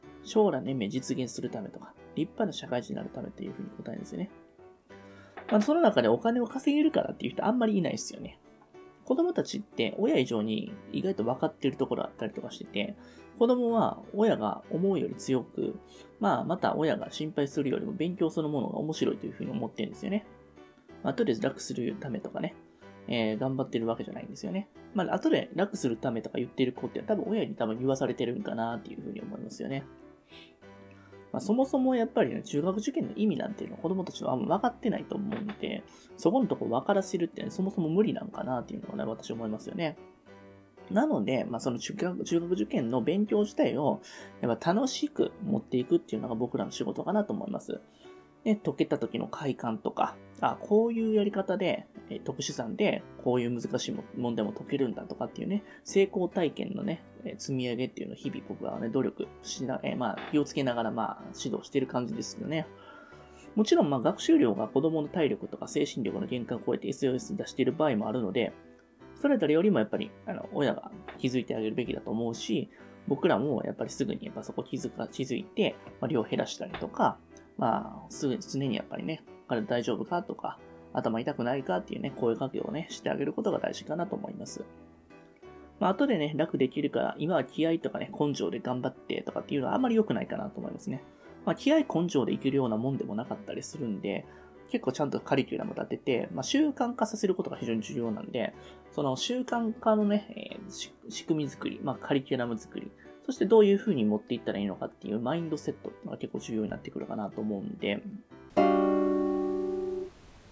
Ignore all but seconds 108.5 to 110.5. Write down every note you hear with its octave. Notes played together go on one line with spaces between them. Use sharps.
G3 D4 F#4 G4 D#5 F5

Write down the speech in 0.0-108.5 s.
将来の夢実現するためとか、立派な社会人になるためというふうに答えるんですよね。まあ、その中でお金を稼げるからっていう人あんまりいないですよね。子供たちって親以上に意外と分かってるところあったりとかしてて、子供は親が思うより強く、まあまた親が心配するよりも勉強そのものが面白いというふうに思ってるんですよね。まあ、とりあえず楽するためとかね、えー、頑張ってるわけじゃないんですよね。まあ、後で楽するためとか言ってる子って多分親に多分言わされてるんかなっていうふうに思いますよね。まあ、そもそもやっぱりね、中学受験の意味なんていうのは子供たちはあんま分かってないと思うんで、そこのとこ分からせるってね、そもそも無理なんかなっていうのはね、私思いますよね。なので、まあ、その中学中学受験の勉強自体を、やっぱ楽しく持っていくっていうのが僕らの仕事かなと思います。ね、解けた時の快感とか、あ、こういうやり方で、え特殊算でこういう難しい問題も解けるんだとかっていうね、成功体験のね、え積み上げっていうのを日々僕はね、努力しな、えまあ、気をつけながらまあ、指導してる感じですよね。もちろん、まあ、学習量が子供の体力とか精神力の限界を超えて SOS 出している場合もあるので、それぞれよりもやっぱり、あの、親が気づいてあげるべきだと思うし、僕らもやっぱりすぐにやっぱそこ気づか、気づいて、まあ、量を減らしたりとか、まあ、すぐに、常にやっぱりね、彼大丈夫かとか、頭痛くないかっていうね、声かけをね、してあげることが大事かなと思います。まあ、後でね、楽できるから、今は気合とかね、根性で頑張ってとかっていうのはあんまり良くないかなと思いますね。まあ、気合根性でいけるようなもんでもなかったりするんで、結構ちゃんとカリキュラム立てて、まあ、習慣化させることが非常に重要なんで、その習慣化のね、えー、仕組み作り、まあ、カリキュラム作り、そしてどういう風に持っていったらいいのかっていうマインドセットっていうのが結構重要になってくるかなと思うんで、